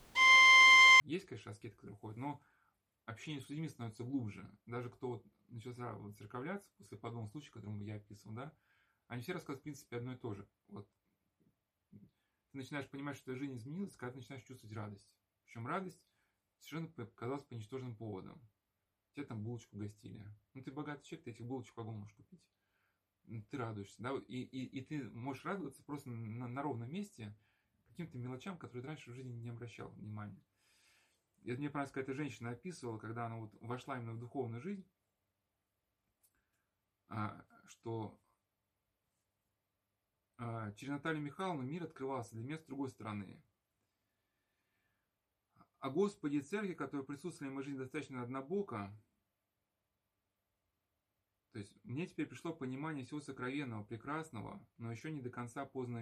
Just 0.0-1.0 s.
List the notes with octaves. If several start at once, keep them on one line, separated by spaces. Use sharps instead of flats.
C6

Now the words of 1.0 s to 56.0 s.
Есть, конечно, аскеты, которые уходят, но общение с людьми становится глубже. Даже кто вот начался вот церковляться после подобного случая, который я описывал, да, они все рассказывают, в принципе, одно и то же. Вот ты начинаешь понимать, что твоя жизнь изменилась, когда ты начинаешь чувствовать радость. Причем радость совершенно казалась по ничтожным поводам. Тебе там булочку гостили. Ну, ты богатый человек, ты этих булочек вагон можешь купить ты радуешься, да, и, и, и ты можешь радоваться просто на, на ровном месте каким-то мелочам, которые ты раньше в жизни не обращал внимания. И мне понравилось, какая-то женщина описывала, когда она вот вошла именно в духовную жизнь, а, что а, через Наталью Михайловну мир открывался для мест с другой стороны. А Господи Церкви, которые присутствовали в моей жизни достаточно однобоко, то есть мне теперь пришло понимание всего сокровенного, прекрасного, но еще не до конца поздного